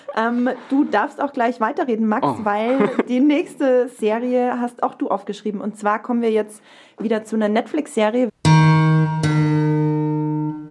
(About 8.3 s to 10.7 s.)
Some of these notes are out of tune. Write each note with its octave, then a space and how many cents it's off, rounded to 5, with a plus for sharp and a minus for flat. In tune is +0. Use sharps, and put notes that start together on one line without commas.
D#3 +20
D#3 -40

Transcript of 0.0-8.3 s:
Ähm, du darfst auch gleich weiterreden, Max, Oh. weil die nächste Serie hast auch du aufgeschrieben. Und zwar kommen wir jetzt wieder zu einer Netflix-Serie.